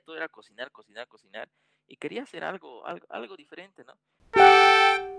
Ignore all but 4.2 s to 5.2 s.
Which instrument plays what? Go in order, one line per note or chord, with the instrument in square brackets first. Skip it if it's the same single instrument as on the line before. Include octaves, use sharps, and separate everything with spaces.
[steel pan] G4 F#5 [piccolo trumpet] A4 [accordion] G5